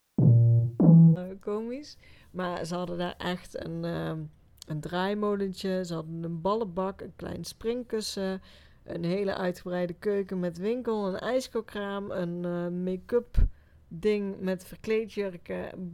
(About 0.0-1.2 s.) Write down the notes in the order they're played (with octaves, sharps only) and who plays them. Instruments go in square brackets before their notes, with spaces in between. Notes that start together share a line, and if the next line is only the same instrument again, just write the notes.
[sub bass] A#2
E3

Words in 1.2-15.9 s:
eh, komisch. Maar ze hadden daar echt een, ehm, een draaimolentje. Ze hadden een ballenbak, een klein springkussen. Een hele uitgebreide keuken met winkel, een ijskookraam, een eh, make-up ding met verkleedjurken,